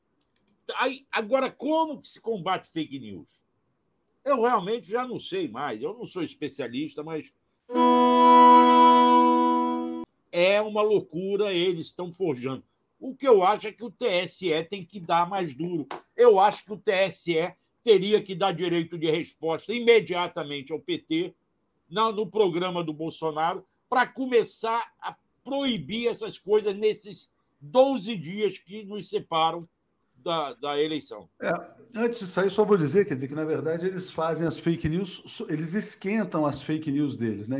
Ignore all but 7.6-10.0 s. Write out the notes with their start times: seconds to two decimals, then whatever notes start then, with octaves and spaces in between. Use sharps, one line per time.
7.72 B3 E4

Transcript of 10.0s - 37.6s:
é uma loucura, eles estão forjando. O que eu acho é que o TSE tem que dar mais duro. Eu acho que o TSE teria que dar direito de resposta imediatamente ao PT no programa do Bolsonaro para começar a proibir essas coisas nesses 12 dias que nos separam da, da eleição. É, antes de sair, só vou dizer, quer dizer, que na verdade eles fazem as fake news, eles esquentam as fake news deles, né?